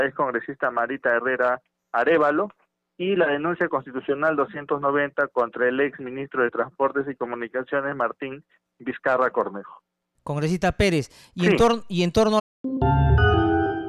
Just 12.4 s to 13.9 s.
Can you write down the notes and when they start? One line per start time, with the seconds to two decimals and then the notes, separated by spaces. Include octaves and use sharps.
12.64 C4
12.82 D2 A2 C#3 G4 F5 A5
13.18 F2 G#2 G#4 F#5 D#6 F#6
13.34 E4 G4 G5